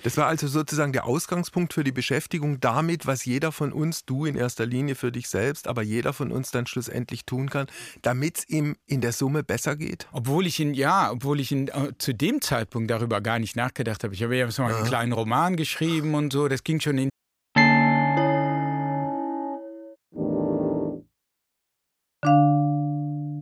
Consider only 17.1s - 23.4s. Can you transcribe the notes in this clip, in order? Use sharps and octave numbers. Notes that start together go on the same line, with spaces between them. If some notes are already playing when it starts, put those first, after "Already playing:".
D3 A#3 C#4 D#4 A4 A6 C7
E4 C#5
A1 E2 D#3 G3 A3 D4
D3 D4 F5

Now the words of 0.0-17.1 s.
Das war also sozusagen der Ausgangspunkt für die Beschäftigung damit, was jeder von uns, du in erster Linie für dich selbst, aber jeder von uns dann schlussendlich tun kann, damit es ihm in der Summe besser geht? Obwohl ich ihn, ja, obwohl ich ihn äh, zu dem Zeitpunkt darüber gar nicht nachgedacht habe. Ich habe ja so mal einen kleinen Roman geschrieben und so, das ging schon in